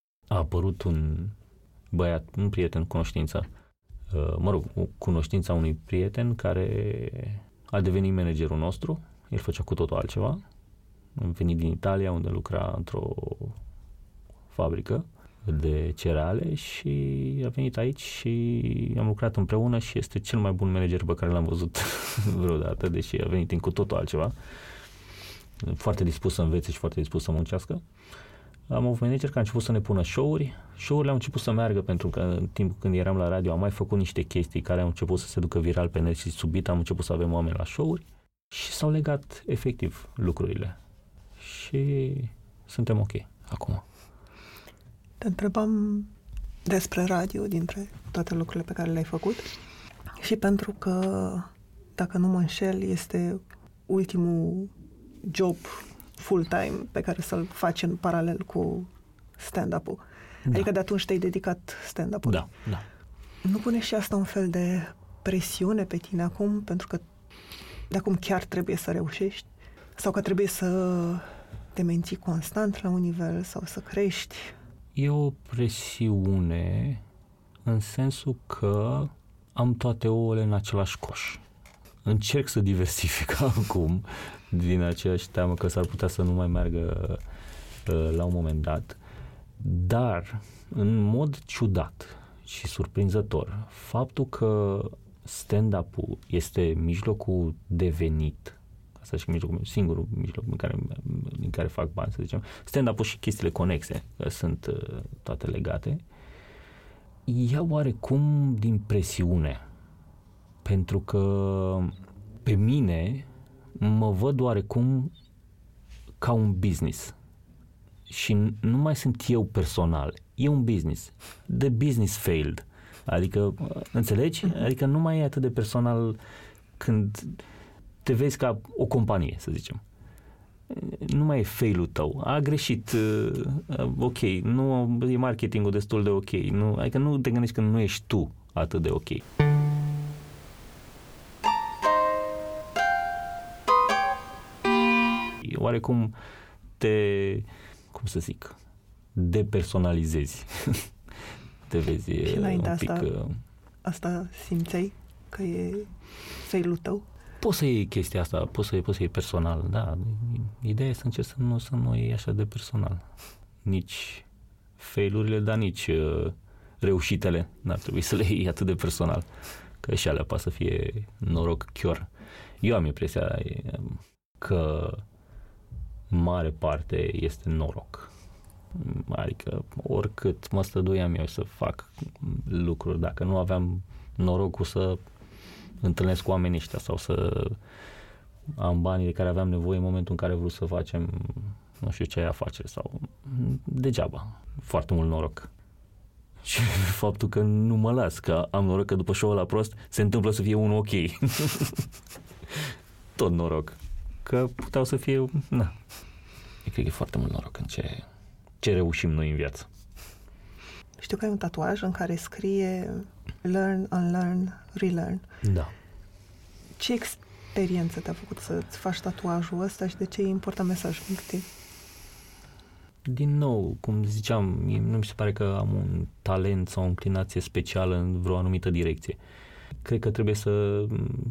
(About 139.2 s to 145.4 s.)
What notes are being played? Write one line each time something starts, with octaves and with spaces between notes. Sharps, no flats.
D3
A5 A#5 D6
D#4 A4 C5 A#5
F5 G5
B4 C6 D#6
C#5 G5 D6
A#3 F4 G4 B5